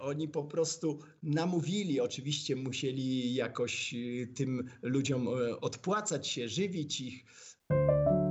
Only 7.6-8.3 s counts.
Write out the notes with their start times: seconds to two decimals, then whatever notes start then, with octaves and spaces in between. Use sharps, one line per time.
7.70 D2 C5
7.88 D5
8.06 D3 F#3 E5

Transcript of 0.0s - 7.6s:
Oni po prostu namówili, oczywiście musieli jakoś y, tym ludziom y, odpłacać się, żywić ich,